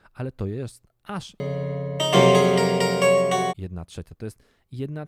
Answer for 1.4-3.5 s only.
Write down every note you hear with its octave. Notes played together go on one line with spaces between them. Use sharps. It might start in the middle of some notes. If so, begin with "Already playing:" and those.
Already playing: F2 C#3 G#4
D#4
F2 C3 F#3 A#3 F4
G#4
A#4
A#4
C#5
F#4